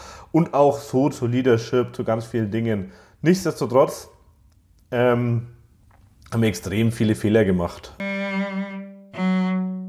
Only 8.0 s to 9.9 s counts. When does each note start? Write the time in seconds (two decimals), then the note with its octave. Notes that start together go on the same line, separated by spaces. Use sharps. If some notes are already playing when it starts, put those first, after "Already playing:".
Already playing: G3
9.14 F#3